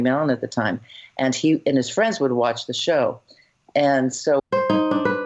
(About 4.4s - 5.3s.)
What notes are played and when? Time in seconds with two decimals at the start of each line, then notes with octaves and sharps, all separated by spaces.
4.52 C5
4.70 D#4
4.91 D4
5.05 B4